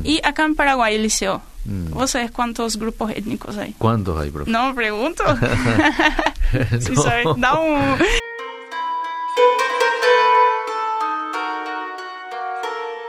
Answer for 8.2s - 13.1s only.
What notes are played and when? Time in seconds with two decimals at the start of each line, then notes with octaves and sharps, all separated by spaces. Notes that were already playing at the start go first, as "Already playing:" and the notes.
Already playing: A#4
8.39 C4
8.72 E4
9.04 E4
9.37 C4 A4 B4
9.59 A#4 C5
9.70 E4
9.80 A#4 C5
10.02 A3 A4 B4
10.35 A3
10.67 A4
11.01 D#4
11.33 F#4 A#4
11.66 F#4
11.98 F#4
12.31 A#3
12.63 A4 A#4